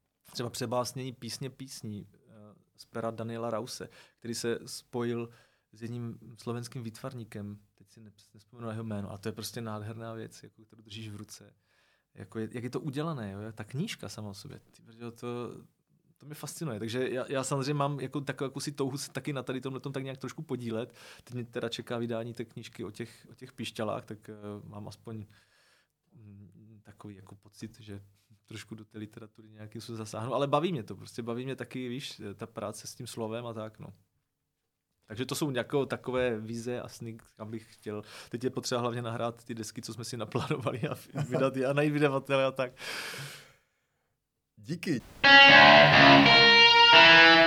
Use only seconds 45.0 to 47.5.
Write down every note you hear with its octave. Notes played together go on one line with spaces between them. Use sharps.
C#4
D2
C#2
A#4
E3